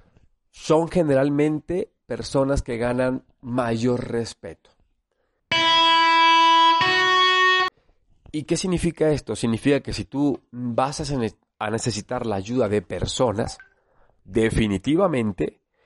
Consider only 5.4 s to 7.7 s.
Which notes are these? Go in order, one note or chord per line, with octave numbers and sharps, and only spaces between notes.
E4
F#4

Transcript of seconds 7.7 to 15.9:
¿Y qué significa esto? Significa que si tú vas a necesitar la ayuda de personas, definitivamente